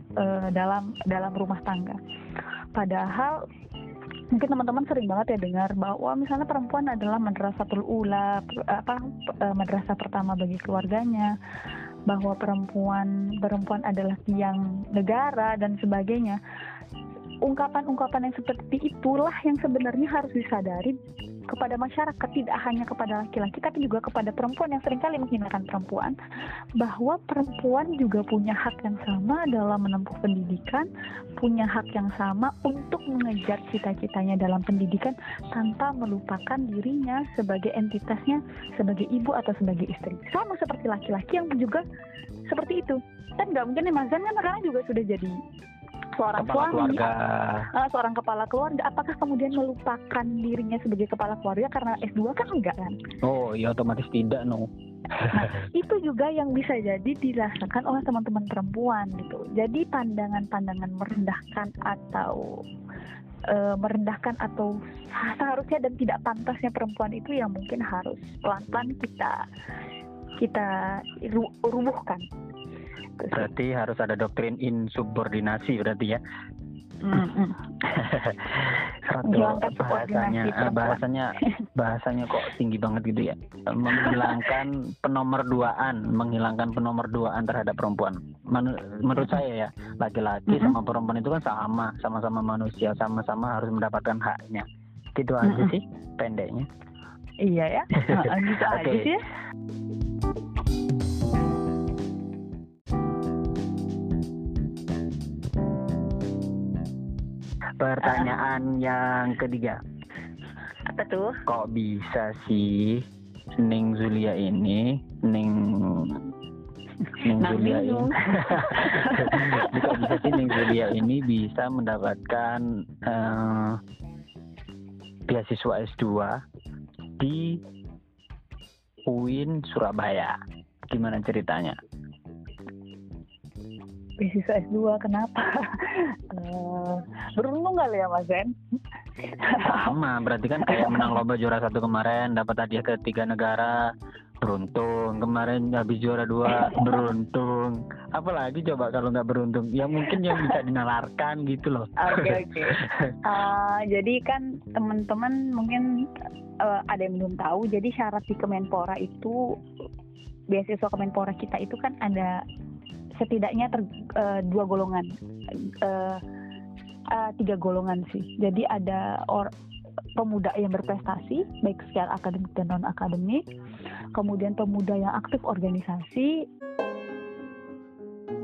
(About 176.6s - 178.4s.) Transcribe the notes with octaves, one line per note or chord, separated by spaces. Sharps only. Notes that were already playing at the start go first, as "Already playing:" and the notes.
Already playing: C4 C#5
G#3 C5
C4 G#4
C4
C4
G#3
A#2 G#4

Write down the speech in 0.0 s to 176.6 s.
eh, dalam dalam rumah tangga. Padahal mungkin teman-teman sering banget ya dengar bahwa misalnya perempuan adalah madrasatul ula apa eh, madrasah pertama bagi keluarganya. Bahwa perempuan perempuan adalah tiang negara dan sebagainya. Ungkapan-ungkapan yang seperti itulah yang sebenarnya harus disadari kepada masyarakat tidak hanya kepada laki-laki tapi juga kepada perempuan yang sering kali menghinakan perempuan bahwa perempuan juga punya hak yang sama dalam menempuh pendidikan punya hak yang sama untuk mengejar cita-citanya dalam pendidikan tanpa melupakan dirinya sebagai entitasnya sebagai ibu atau sebagai istri. Sama seperti laki-laki yang juga seperti itu. Kan nggak mungkin nih Mas Zan kan sekarang juga sudah jadi seorang kepala suami keluarga. uh, seorang kepala keluarga apakah kemudian melupakan dirinya sebagai kepala keluarga karena S2 kan enggak kan? Oh ya otomatis tidak no. Itu juga yang bisa jadi dirasakan oleh teman-teman perempuan gitu. Jadi pandangan-pandangan merendahkan atau eh, merendahkan atau seharusnya dan tidak pantasnya perempuan itu yang mungkin harus pelan-pelan kita kita ru- rubuhkan berarti harus ada doktrin insubordinasi berarti ya? Menghilangkan bahasanya perempuan. bahasanya bahasanya kok tinggi banget gitu ya? Menghilangkan penomorduaan menghilangkan penomorduaan terhadap perempuan. Men- menurut saya ya laki-laki sama perempuan itu kan sama sama-sama manusia sama-sama harus mendapatkan haknya. Gitu aja sih pendeknya. Iya ya. Gitu aja Oke. sih ya. pertanyaan yang ketiga. Apa tuh? Kok bisa sih Ning Zulia ini Ning Ning Nah, Zulia ini? Kok bisa sih Ning Zulia ini bisa mendapatkan eh, beasiswa S2 di UIN Surabaya? Gimana ceritanya beasiswa S2 kenapa? Eh, beruntung kali ya Mas Zen? Sama berarti kan kayak menang lomba juara satu kemarin dapat hadiah ke tiga negara. Beruntung kemarin habis juara dua beruntung. Apalagi coba kalau nggak beruntung? Ya mungkin yang bisa dinalarkan gitu loh. Oke okay, oke. Okay. uh, jadi kan teman-teman mungkin uh, ada yang belum tahu jadi syarat di Kemenpora itu beasiswa Kemenpora kita itu kan ada setidaknya ter, uh, dua golongan uh, uh, tiga golongan sih jadi ada or pemuda yang berprestasi baik secara akademik dan non akademik, kemudian pemuda yang aktif organisasi